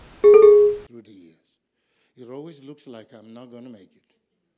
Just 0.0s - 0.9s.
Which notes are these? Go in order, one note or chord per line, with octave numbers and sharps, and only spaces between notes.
G#4
A4
G#4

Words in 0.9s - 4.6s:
through the years, it always looks like I'm not going to make it.